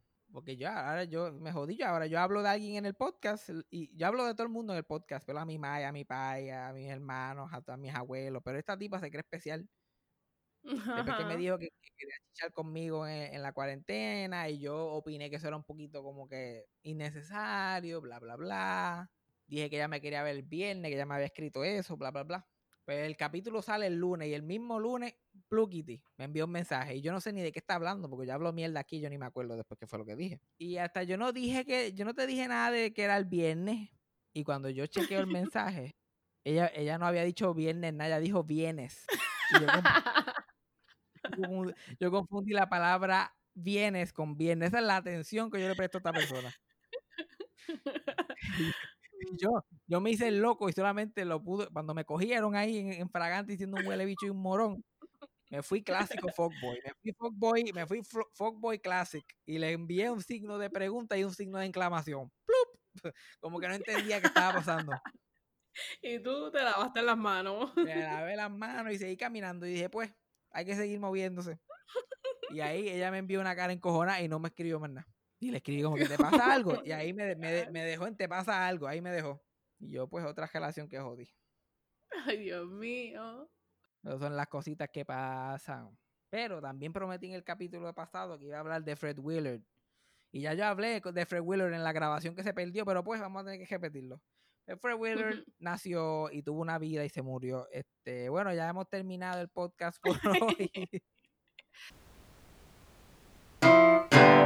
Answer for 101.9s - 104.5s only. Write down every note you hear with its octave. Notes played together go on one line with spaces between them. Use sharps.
F3 E4
A#2 D3 G3 A3 B3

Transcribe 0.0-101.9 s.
Porque yo ahora yo me jodí yo, ahora yo hablo de alguien en el podcast y yo hablo de todo el mundo en el podcast, pero a mi maya, a mi paya, a mis hermanos, a, todos mis abuelos, pero esta tipa se cree especial. Después que me dijo que, que quería chichar conmigo en, en la cuarentena y yo opiné que eso era un poquito como que innecesario, bla, bla, bla. Dije que ella me quería ver el viernes, que ella me había escrito eso, bla, bla, bla. Pues el capítulo sale el lunes y el mismo lunes, Plukity me envió un mensaje y yo no sé ni de qué está hablando porque yo hablo mierda aquí, yo ni me acuerdo después qué fue lo que dije. Y hasta yo no dije que, yo no te dije nada de que era el viernes y cuando yo chequeo el mensaje, ella, ella no había dicho viernes, nada, ella dijo vienes. Y yo, confundí- yo confundí la palabra vienes con viernes. Esa es la atención que yo le presto a esta persona. Y yo, yo me hice el loco y solamente lo pude, cuando me cogieron ahí en, en fragante diciendo un huele bicho y un morón, me fui clásico fuckboy, me fui fuckboy, me fui fuckboy classic y le envié un signo de pregunta y un signo de exclamación. ¡Plup! Como que no entendía qué estaba pasando. y tú te lavaste las manos. Me lavé las manos y seguí caminando y dije, pues, hay que seguir moviéndose. Y ahí ella me envió una cara encojonada y no me escribió más nada. Y le escribí como que te pasa algo. Y ahí me, me, me dejó en te pasa algo. Ahí me dejó. Y yo, pues, otra relación que jodí. Ay, Dios mío. Esas son las cositas que pasan. Pero también prometí en el capítulo pasado que iba a hablar de Fred Willard. Y ya yo hablé de Fred Willard en la grabación que se perdió, pero pues vamos a tener que repetirlo. Eh, Fred Willard nació y tuvo una vida y se murió. Este, bueno, ya hemos terminado el podcast por hoy.